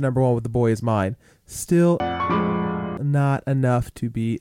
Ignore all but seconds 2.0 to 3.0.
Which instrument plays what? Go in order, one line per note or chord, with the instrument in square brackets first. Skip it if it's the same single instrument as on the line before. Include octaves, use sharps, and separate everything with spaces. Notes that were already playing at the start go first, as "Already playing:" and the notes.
Already playing: [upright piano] F2 D5 F#5
C#6
F3 G#3 B5 D6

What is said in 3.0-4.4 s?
not enough to be